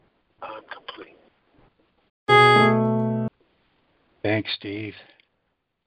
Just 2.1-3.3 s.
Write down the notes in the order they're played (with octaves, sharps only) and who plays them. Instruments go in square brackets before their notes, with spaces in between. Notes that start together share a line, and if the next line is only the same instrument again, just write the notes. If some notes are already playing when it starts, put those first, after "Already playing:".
[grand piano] B2 [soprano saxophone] G#4
[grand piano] A3